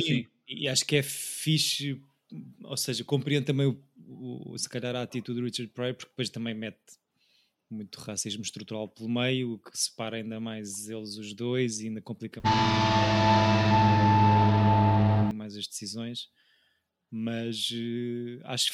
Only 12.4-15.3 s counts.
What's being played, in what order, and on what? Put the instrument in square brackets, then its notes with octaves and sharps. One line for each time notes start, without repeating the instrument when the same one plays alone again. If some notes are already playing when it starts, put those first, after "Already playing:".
[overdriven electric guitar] G#2 E4 [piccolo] A5